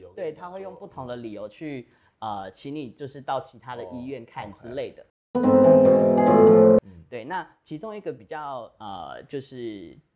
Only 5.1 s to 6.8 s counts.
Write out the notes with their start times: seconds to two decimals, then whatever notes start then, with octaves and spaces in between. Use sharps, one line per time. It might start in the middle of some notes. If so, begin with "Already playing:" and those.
5.35 B3
5.43 G#2 C4
5.64 E3
5.85 B2
6.17 G#4
6.26 A2 F4
6.47 F3